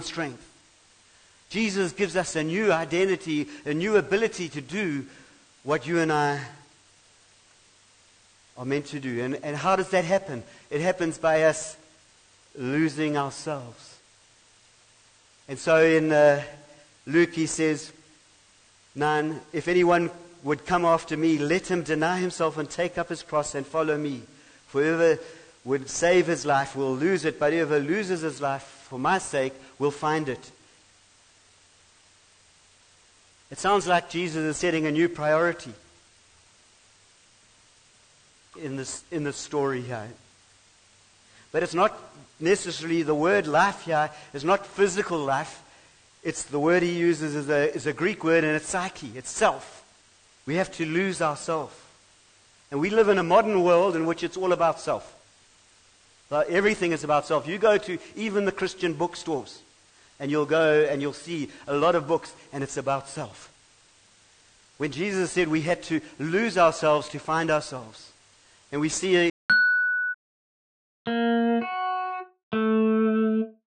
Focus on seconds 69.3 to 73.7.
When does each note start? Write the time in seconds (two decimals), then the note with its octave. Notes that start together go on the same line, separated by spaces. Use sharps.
69.50 F#6
71.07 A#3
71.61 F#4
72.53 A3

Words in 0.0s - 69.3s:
strength. Jesus gives us a new identity, a new ability to do what you and I are meant to do. And, and how does that happen? It happens by us losing ourselves. And so in uh, Luke, he says, 9, if anyone would come after me, let him deny himself and take up his cross and follow me. For whoever would save his life will lose it, but whoever loses his life for my sake will find it. It sounds like Jesus is setting a new priority in this, in this story here. But it's not necessarily the word life here, it's not physical life. It's the word he uses is a, is a Greek word and it's psyche, it's self. We have to lose ourself. And we live in a modern world in which it's all about self. Everything is about self. You go to even the Christian bookstores and you'll go and you'll see a lot of books and it's about self. When Jesus said we had to lose ourselves to find ourselves. And we see